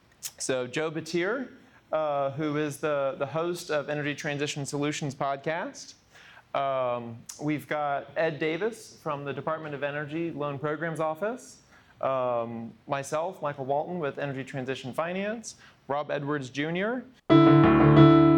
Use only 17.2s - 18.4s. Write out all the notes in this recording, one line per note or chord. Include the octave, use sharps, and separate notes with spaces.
D3 E4
D3
D2
D3
D3 E4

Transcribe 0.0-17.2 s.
So, Joe Batir, uh, who is the, the host of Energy Transition Solutions podcast. Um, we've got Ed Davis from the Department of Energy Loan Programs Office. Um, myself, Michael Walton with Energy Transition Finance. Rob Edwards Jr.,